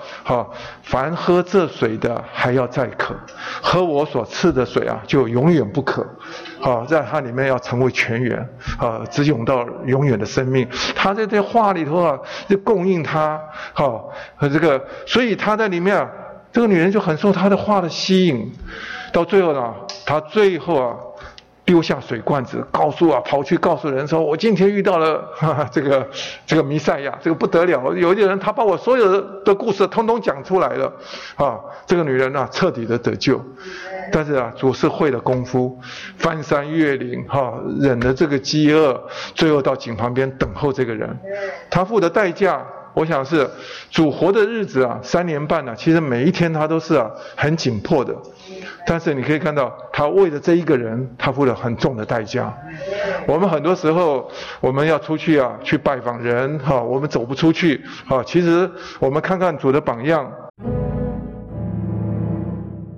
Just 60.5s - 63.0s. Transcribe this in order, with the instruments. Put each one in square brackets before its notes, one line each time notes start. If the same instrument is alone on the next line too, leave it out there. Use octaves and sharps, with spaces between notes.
[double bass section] F1 A#1 G#2 D3 G#3 B3
D#2 A2 D3 E3 F3 G3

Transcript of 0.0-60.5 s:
好，凡喝这水的还要再渴，喝我所赐的水啊，就永远不渴。好，在它里面要成为泉源，啊，直涌到永远的生命。他在这话里头啊，就供应他，好，和这个，所以他在里面啊，这个女人就很受他的话的吸引，到最后呢，他最后啊。丢下水罐子，告诉啊，跑去告诉人说：“我今天遇到了 哈哈这个这个弥赛亚，这个不得了！有一个人，他把我所有的故事通通讲出来了，啊，这个女人啊，彻底的得救。但是啊，主是会了功夫，翻山越岭，哈，忍了这个饥饿，最后到井旁边等候这个人，他付的代价。”我想是主活的日子啊，三年半呢，其实每一天他都是啊很紧迫的，但是你可以看到他为了这一个人，他付了很重的代价。我们很多时候我们要出去啊去拜访人哈，我们走不出去啊，其实我们看看主的榜样